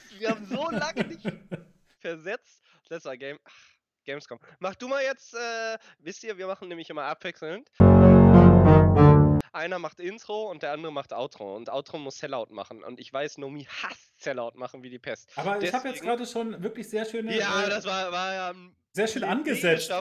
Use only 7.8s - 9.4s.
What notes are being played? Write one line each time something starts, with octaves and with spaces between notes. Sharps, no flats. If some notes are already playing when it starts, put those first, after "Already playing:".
Already playing: F#1 F#2
F#3
F3
D#3
D2 D3